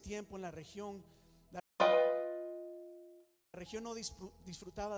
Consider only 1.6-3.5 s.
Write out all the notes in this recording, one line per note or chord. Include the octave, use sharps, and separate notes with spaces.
F4 B4 D#5 G5